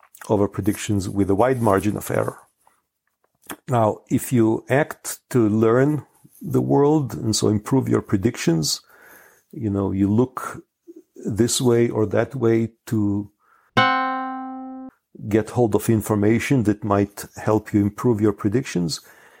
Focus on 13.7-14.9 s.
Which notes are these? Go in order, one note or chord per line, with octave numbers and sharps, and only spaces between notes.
C4 F#5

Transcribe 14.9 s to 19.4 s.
get hold of information that might help you improve your predictions.